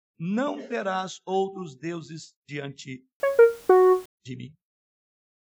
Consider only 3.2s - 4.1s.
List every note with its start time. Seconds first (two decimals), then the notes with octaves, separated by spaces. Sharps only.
3.23 C#5
3.39 A#4
3.69 F#4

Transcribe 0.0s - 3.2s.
Não terás outros deuses diante